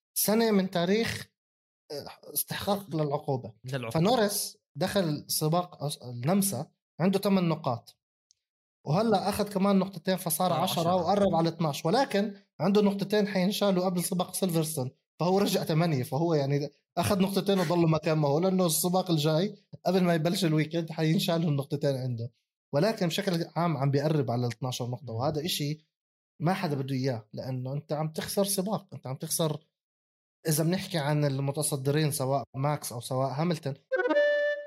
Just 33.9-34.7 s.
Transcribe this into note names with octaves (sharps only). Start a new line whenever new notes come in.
C5
F#4
B4
D#4
D5